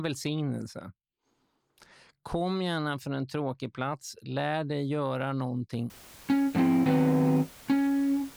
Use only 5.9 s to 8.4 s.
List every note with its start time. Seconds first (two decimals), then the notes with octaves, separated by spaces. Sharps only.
6.30 C#4
6.55 D3 F3 B3 C4 E4
6.86 D#3 F#3 B3 C4 B4
7.70 C#4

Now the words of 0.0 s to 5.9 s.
välsignelse. Kom gärna från en tråkig plats. Lär dig göra någonting